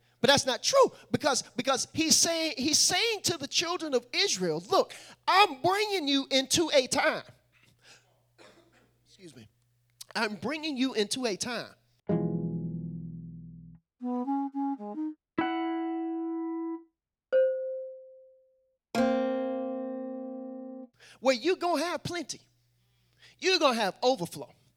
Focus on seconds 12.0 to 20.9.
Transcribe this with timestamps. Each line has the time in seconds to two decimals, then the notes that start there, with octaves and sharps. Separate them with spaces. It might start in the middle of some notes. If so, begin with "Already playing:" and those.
12.09 B1 E3 F3 G#3
14.01 B3
14.25 C#4
14.53 C#4
14.78 G#3
14.95 D#4
15.38 E4 F#5
17.33 C5
18.95 A#3 C4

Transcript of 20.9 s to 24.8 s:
where you're going to have plenty. You're going to have overflow.